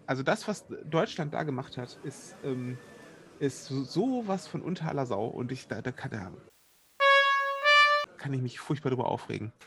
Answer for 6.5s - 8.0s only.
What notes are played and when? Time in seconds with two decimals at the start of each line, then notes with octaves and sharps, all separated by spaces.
7.01 C#5
7.64 D5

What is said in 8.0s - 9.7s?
kann ich mich furchtbar drüber aufregen.